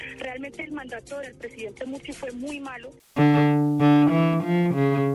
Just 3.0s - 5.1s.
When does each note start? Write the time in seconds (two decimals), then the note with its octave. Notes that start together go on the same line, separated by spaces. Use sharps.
3.17 D3
3.80 D3
4.11 E3
4.43 F3
4.74 C#3